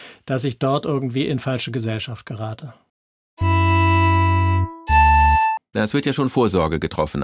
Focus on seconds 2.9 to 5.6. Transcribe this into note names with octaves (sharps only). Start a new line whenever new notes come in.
F#2 E4
D2 A5